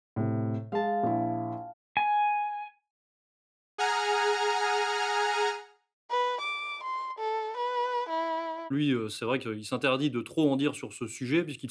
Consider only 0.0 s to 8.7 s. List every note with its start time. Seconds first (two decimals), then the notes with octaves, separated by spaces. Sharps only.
0.16 A2 C3
0.72 G#3 F5 A5
1.03 A#1 E4
1.97 G#5
3.78 G#4 F#5 G#5 A#5 F6
6.11 B4
6.41 D6
6.84 C6
7.19 A4
7.57 B4
8.09 E4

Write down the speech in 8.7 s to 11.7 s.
lui, c'est vrai qu'il s'interdit de trop en dire sur ce sujet puisqu'il